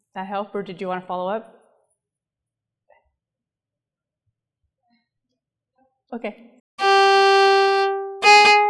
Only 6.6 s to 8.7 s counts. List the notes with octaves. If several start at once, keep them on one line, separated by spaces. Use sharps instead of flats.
G4
G#4